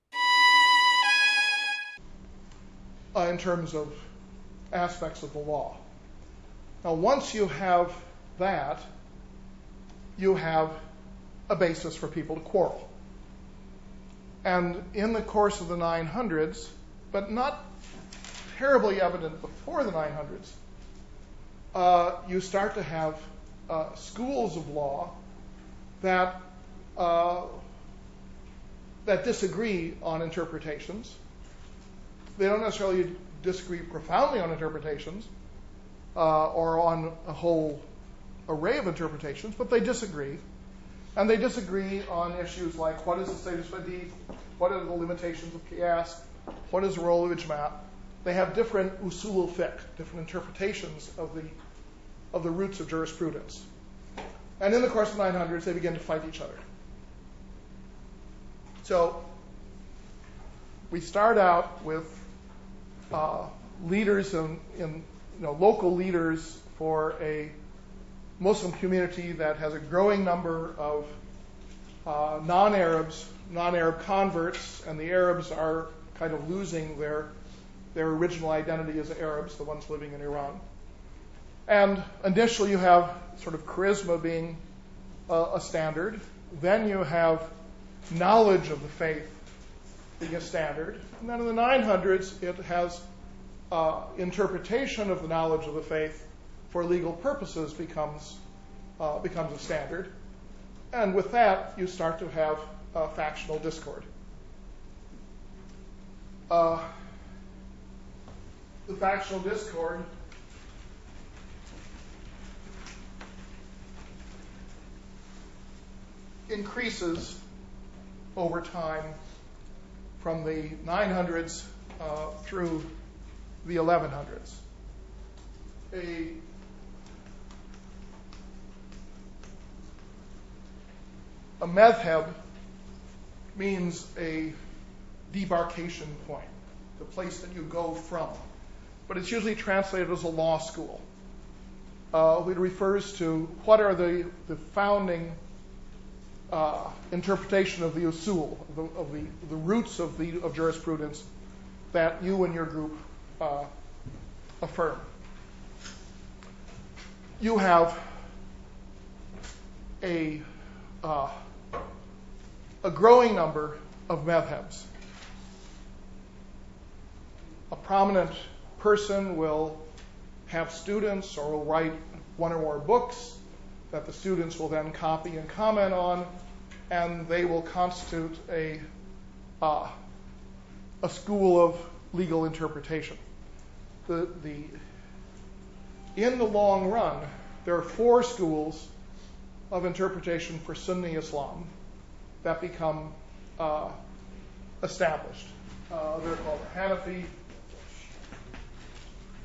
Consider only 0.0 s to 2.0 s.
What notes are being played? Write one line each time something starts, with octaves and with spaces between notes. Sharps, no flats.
B5
G#5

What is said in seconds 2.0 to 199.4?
Uh, in terms of aspects of the law. Now, once you have that, you have a basis for people to quarrel. And in the course of the 900s, but not terribly evident before the 900s, uh, you start to have uh, schools of law that uh, that disagree on interpretations. They don't necessarily disagree profoundly on interpretations uh, or on a whole array of interpretations, but they disagree. And they disagree on issues like what is the status of hadith, what are the limitations of qiyas, what is the role of ijma. They have different usul fiqh, different interpretations of the of the roots of jurisprudence. And in the course of the 900s, they begin to fight each other. So we start out with uh, leaders in you know, local leaders for a Muslim community that has a growing number of uh, non-Arabs, non-Arab converts, and the Arabs are kind of losing their their original identity as Arabs, the ones living in Iran. And initially, you have sort of charisma being a, a standard. Then you have knowledge of the faith being a standard. And then in the 900s, it has uh, interpretation of the knowledge of the faith for legal purposes becomes uh, becomes a standard. And with that, you start to have uh, factional discord. Uh, the factional discord increases over time from the 900s uh, through the 1100s. A a madhab means a debarkation point, the place that you go from. But it's usually translated as a law school. Uh, it refers to what are the, the founding uh, interpretation of the usul, of, the, of the, the, roots of, the, of jurisprudence that you and your group uh, affirm. You have a, uh, a growing number of madhabs. A prominent person will have students or will write one or more books that the students will then copy and comment on, and they will constitute a, uh, a school of legal interpretation. The, the, in the long run, there are four schools of interpretation for Sunni Islam. That become uh, established. Uh, they're called the Hanafi,